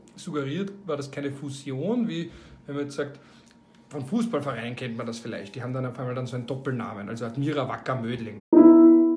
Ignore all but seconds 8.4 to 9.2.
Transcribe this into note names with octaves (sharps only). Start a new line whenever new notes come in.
D#4
B3 E4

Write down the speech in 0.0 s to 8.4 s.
suggeriert, war das keine Fusion, wie wenn man jetzt sagt, von Fußballvereinen kennt man das vielleicht. Die haben dann auf einmal dann so einen Doppelnamen, also Admira Wacker Mödling.